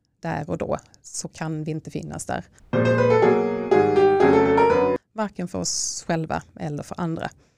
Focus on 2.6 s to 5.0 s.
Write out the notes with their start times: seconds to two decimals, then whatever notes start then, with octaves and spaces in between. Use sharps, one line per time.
2.73 A#2 F3 G#3 C5
2.85 C5
2.98 B4
3.10 A4
3.22 B2 F#3 A#3 G#4
3.71 G#2 D#3 G3 G#4
3.96 G4
4.20 F2 C#3 F#3 A3 C#4 G#4
4.33 A4
4.45 A4
4.57 A#4
4.70 F#2 D3 F#3 B4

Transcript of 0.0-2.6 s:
där och då så kan vi inte finnas där.